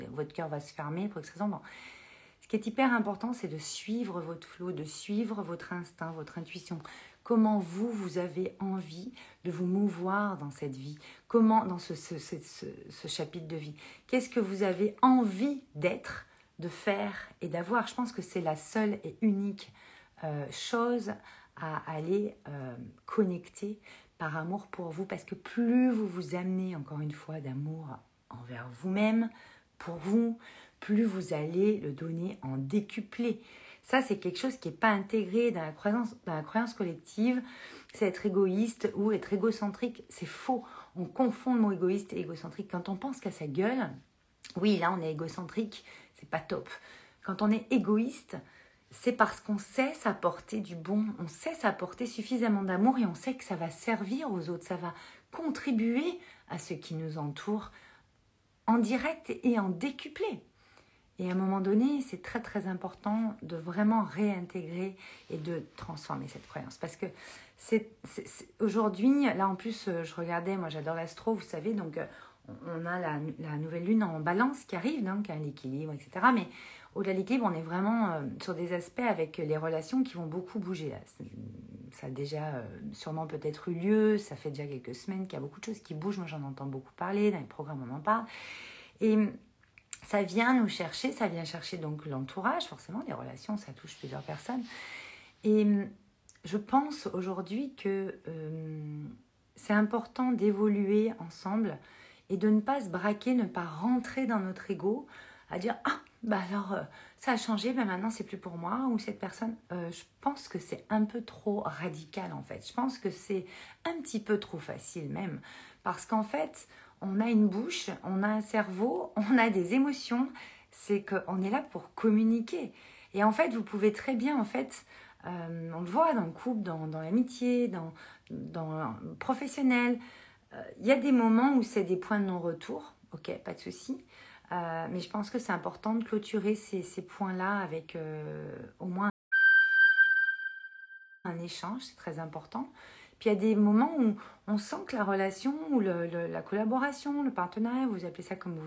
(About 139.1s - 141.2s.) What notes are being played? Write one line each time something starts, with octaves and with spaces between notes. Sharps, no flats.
G6